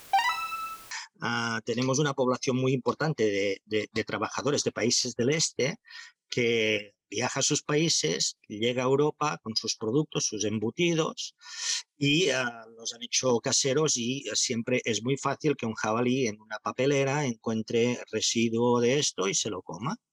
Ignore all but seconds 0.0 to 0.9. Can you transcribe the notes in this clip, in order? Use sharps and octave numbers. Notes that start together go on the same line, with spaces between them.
G5
A#5
B5
E6